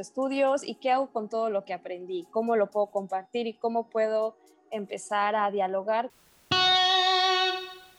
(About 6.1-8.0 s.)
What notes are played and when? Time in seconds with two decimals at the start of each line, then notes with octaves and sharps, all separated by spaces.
6.52 F#4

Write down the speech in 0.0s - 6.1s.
estudios y qué hago con todo lo que aprendí? ¿Cómo lo puedo compartir y cómo puedo empezar a dialogar